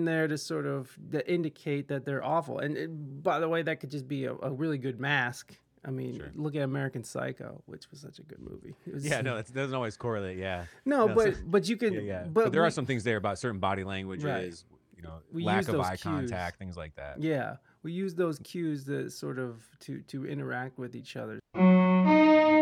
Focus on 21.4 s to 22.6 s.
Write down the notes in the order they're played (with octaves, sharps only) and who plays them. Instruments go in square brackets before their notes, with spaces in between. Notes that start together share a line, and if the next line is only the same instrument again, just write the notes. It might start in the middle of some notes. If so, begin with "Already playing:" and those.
[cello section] F#3
D#4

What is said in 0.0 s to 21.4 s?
there to sort of that indicate that they're awful. And it, by the way, that could just be a, a really good mask. I mean, look at American Psycho, which was such a good movie. It was- Yeah, no, it doesn't always correlate. Yeah. No, but so- but you can. Yeah, yeah. But, But, there we- are some things there about certain body languages, Right. you know, We lack of eye cues. contact, things like that. Yeah, we use those cues to sort of to to interact with each other.